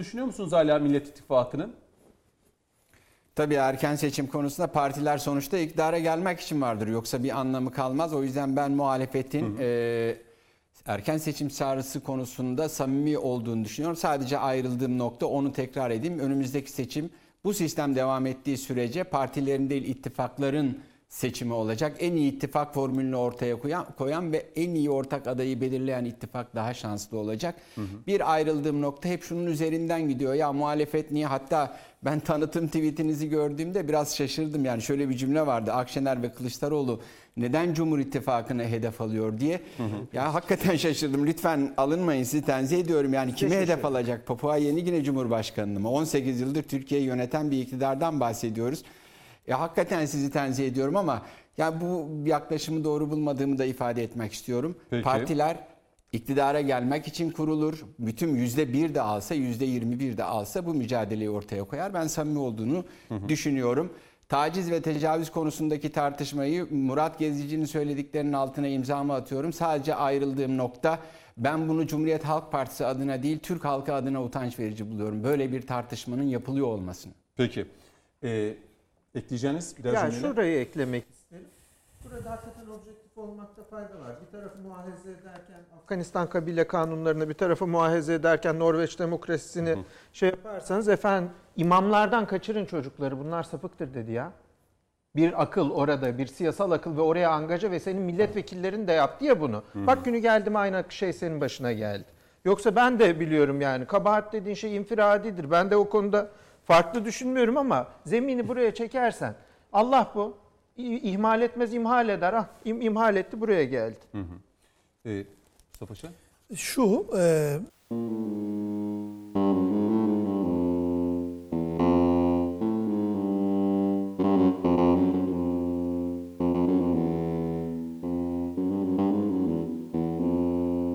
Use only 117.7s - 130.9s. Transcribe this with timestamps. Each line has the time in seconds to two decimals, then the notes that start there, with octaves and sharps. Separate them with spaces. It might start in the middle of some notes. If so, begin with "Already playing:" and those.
117.90 A#2
118.08 A2
118.26 G#2
119.35 G2
119.53 F#2
119.71 G#2
119.89 A2
120.07 G#2
120.25 G2
120.43 F2
121.52 E2
121.79 F2
122.61 A2
122.87 G#2
123.15 G2
124.19 F#2
124.23 G2
124.37 F#2
124.64 F2
124.77 F2
124.95 F#2
125.13 F#2
125.26 F#2
125.32 F2
126.40 F2
126.54 F2
126.67 F#2
126.81 F2
126.94 E2
128.03 F2
128.57 F#2
128.71 G2
128.84 F#2
128.98 G2
129.11 G#2
129.30 F#2
129.47 E2
129.93 E2
130.20 F2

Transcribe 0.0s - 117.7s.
düşünüyor musunuz hala Millet İttifakı'nın? Tabii erken seçim konusunda partiler sonuçta iktidara gelmek için vardır. Yoksa bir anlamı kalmaz. O yüzden ben muhalefetin hı hı. E, erken seçim çağrısı konusunda samimi olduğunu düşünüyorum. Sadece ayrıldığım nokta onu tekrar edeyim. Önümüzdeki seçim bu sistem devam ettiği sürece partilerin değil ittifakların seçimi olacak. En iyi ittifak formülünü ortaya koyan, koyan ve en iyi ortak adayı belirleyen ittifak daha şanslı olacak. Hı hı. Bir ayrıldığım nokta hep şunun üzerinden gidiyor. Ya muhalefet niye? Hatta ben tanıtım tweetinizi gördüğümde biraz şaşırdım. Yani şöyle bir cümle vardı. Akşener ve Kılıçdaroğlu neden Cumhur İttifakı'nı hedef alıyor diye. Hı hı. Ya hakikaten şaşırdım. Lütfen alınmayın sizi tenzih ediyorum. Yani kimi hedef alacak? Papua Yeni Gine Cumhurbaşkanı'nı mı? 18 yıldır Türkiye'yi yöneten bir iktidardan bahsediyoruz. Ya hakikaten sizi tenzih ediyorum ama ya bu yaklaşımı doğru bulmadığımı da ifade etmek istiyorum. Peki. Partiler iktidara gelmek için kurulur. Bütün yüzde bir de alsa, yüzde yirmi bir de alsa bu mücadeleyi ortaya koyar. Ben samimi olduğunu hı hı. düşünüyorum. Taciz ve tecavüz konusundaki tartışmayı Murat Gezici'nin söylediklerinin altına imzamı atıyorum. Sadece ayrıldığım nokta ben bunu Cumhuriyet Halk Partisi adına değil Türk halkı adına utanç verici buluyorum. Böyle bir tartışmanın yapılıyor olmasını. Peki. Ee, Ekleyeceğiniz biraz Ya şurayı eklemek isterim. Burada hakikaten objektif olmakta fayda var. Bir tarafı muahaze ederken Afganistan kabile kanunlarını, bir tarafı muahaze ederken Norveç demokrasisini hı hı. şey yaparsanız efendim imamlardan kaçırın çocukları bunlar sapıktır dedi ya. Bir akıl orada, bir siyasal akıl ve oraya angaja ve senin milletvekillerin de yaptı ya bunu. Hı hı. Bak günü geldi mi aynı şey senin başına geldi. Yoksa ben de biliyorum yani kabahat dediğin şey infiradidir. Ben de o konuda Farklı düşünmüyorum ama zemini buraya çekersen Allah bu ihmal etmez imhal eder. Ah, im, imhal etti buraya geldi. Hı hı. Ee, Mustafa Şen? Şu e,